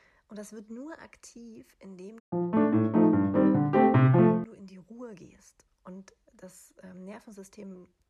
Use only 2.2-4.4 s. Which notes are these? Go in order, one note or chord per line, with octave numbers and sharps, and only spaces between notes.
F3
A3 D4
A2
F3 A3 D#4
G2
D#3 G3 C4
D3
A3 C4 G4
C3
F3 A3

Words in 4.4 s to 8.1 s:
du in die Ruhe gehst. Und das ähm, Nervensystem